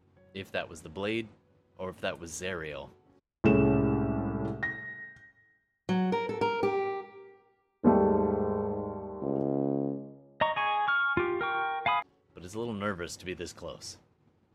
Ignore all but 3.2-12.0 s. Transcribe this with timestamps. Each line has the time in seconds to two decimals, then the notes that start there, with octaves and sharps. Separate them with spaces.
3.44 C2 A2 G#3 C#4 A4 E7
4.63 A#6
5.89 F#3
6.12 A#4
6.29 A4
6.41 A#4
6.63 G4
7.84 D#2 G#2 G3 A3
9.22 C#2
10.41 D#5 A#5 C#6
10.56 G#4 G#5 C#6
10.88 C#6 F6
11.17 F4 G4
11.41 A#4 G5 C#6
11.86 F5 G#5 B5 D#6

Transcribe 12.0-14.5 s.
but it's a little nervous to be this close.